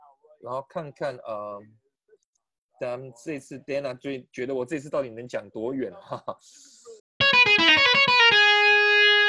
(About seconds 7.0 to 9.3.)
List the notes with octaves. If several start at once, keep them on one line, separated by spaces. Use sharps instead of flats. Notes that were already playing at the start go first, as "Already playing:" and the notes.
C#5
B4
G#4
E4
D#4
C#5
B4
C#5
B4
A#4
G#4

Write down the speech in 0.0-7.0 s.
然后看看呃，咱们这次 Dana 就觉得我这次到底能讲多远哈。